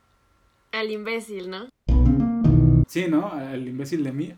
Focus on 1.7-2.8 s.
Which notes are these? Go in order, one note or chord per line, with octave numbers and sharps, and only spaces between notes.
B1 B2
C#3 C4 C#4
A#3
B1 E2 B2 D#3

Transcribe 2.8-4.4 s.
Sí, ¿no? Al imbécil de mí.